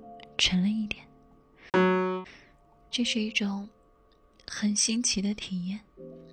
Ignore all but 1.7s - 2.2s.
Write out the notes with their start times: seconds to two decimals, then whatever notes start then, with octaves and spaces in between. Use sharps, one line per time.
1.74 F#3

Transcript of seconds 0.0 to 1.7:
沉了一点。